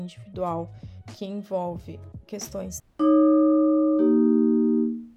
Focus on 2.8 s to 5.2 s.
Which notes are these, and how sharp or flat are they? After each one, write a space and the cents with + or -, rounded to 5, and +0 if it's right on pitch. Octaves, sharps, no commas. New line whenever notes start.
D#4 +0 C#5 +0 D6 +20
A#3 +0 D#4 -5 G4 -15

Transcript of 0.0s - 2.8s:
individual que envolve questões